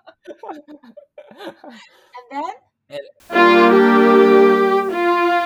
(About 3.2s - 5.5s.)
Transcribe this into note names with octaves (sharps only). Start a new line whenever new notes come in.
G3 A#3 D4 F4
G4
F4